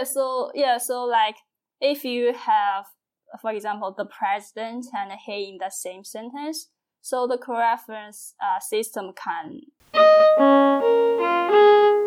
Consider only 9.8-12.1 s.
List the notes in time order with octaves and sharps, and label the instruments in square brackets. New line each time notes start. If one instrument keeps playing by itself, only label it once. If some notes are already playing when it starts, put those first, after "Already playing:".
[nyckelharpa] D#5
C#4
A#4
F4
G#4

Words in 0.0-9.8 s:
So yeah. So like if you have, for example, the president and he in the same sentence, so the co-reference uh, system can